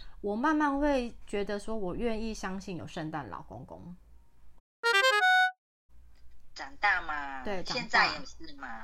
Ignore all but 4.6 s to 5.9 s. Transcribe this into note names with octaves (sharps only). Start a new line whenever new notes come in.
A#4
G4
C5
G#4
F#5